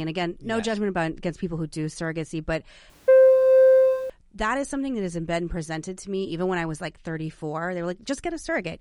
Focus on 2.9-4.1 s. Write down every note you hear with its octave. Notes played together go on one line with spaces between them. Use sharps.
C5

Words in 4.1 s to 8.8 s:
that is something that has been presented to me even when I was like 34. They were like, just get a surrogate.